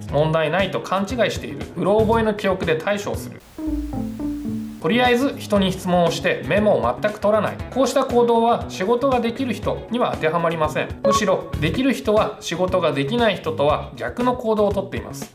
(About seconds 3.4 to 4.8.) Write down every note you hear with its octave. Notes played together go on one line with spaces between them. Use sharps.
D#4
A1 D4
A2 A3 C4
A1 D4
A2 A3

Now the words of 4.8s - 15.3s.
とりあえず人に質問をしてメモを全く取らない。こうした行動は仕事ができる人には当てはまりません。むしろできる人は仕事ができない人とは逆の行動をとっています。